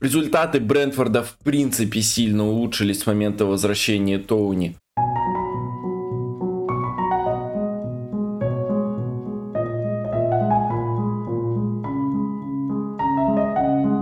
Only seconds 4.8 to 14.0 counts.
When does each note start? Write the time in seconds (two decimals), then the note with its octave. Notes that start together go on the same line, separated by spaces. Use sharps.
4.97 B2 G#5
5.16 A#5
5.26 F#3
5.35 B5
5.54 B2
5.84 F#3
6.11 B2
6.41 F#3
6.69 B2 C#6
6.84 B5
6.98 F#3 A#5
7.11 F#5
7.26 B2 D#5
7.55 G#3
7.84 B2
8.12 G#3
8.41 B2 C#5
8.69 G#3
8.97 B2
9.26 G#3
9.55 A#2 D#5
9.84 G#3
10.05 D#5
10.13 A#2 E5
10.32 F#5
10.41 G#3
10.50 G#5
10.70 A#2 B5
10.98 G#3
11.27 A#2
11.56 G#3
11.84 C#3 B5
12.13 G#3
12.41 C#3
12.69 G#3
12.99 C#3 A#5
13.17 E5
13.27 G#3
13.37 D#5
13.56 C#3 F#5
13.84 G#3